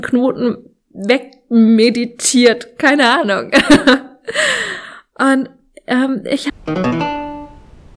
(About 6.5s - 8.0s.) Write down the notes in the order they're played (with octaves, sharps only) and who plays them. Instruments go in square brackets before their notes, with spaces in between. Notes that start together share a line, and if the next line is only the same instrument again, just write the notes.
[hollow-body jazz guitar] D#3
F#3
B2
E3
D4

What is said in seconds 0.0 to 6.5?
Knoten wegmeditiert. Keine Ahnung. und ähm, ich